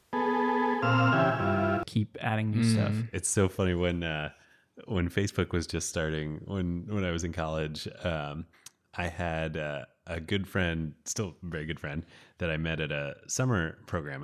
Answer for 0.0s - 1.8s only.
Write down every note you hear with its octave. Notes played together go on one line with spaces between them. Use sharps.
B3 G#4 A4
A#2 C4 F5 E6 F6
C#3 E3 G4 E5 G#5
G2 E4 F4